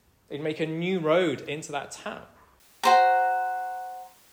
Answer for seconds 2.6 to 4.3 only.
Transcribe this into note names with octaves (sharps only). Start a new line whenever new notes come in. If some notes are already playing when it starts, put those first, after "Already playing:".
F#4 C5 A#5